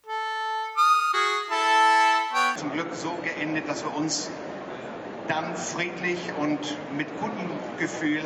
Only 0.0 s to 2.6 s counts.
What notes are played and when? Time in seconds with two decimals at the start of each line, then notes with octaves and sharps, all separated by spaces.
0.06 A4
0.77 D#6 F6
1.13 F#4 G#4
1.51 E4 A4 A5
2.33 B3 C#5 G5